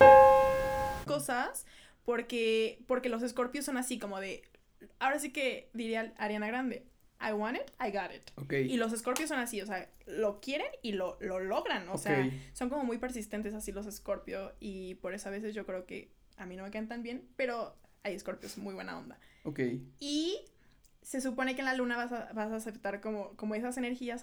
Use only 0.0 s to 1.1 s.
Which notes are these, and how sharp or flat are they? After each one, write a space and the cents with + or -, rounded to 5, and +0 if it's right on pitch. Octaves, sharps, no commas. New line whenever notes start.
C5 +25 G#5 +0